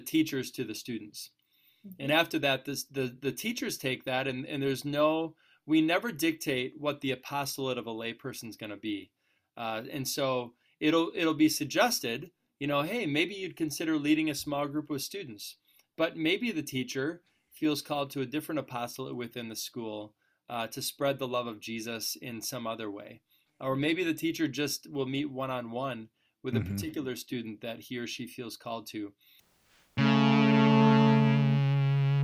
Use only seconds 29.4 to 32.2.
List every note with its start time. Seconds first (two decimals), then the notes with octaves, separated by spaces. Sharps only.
29.98 C#3 A3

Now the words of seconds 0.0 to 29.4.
teachers to the students. Mm-hmm. And after that, this, the, the teachers take that, and, and there's no we never dictate what the apostolate of a layperson is going to be. Uh, and so it'll it'll be suggested, you know, hey, maybe you'd consider leading a small group of students, but maybe the teacher feels called to a different apostolate within the school uh, to spread the love of Jesus in some other way, or maybe the teacher just will meet one on one with a mm-hmm. particular student that he or she feels called to.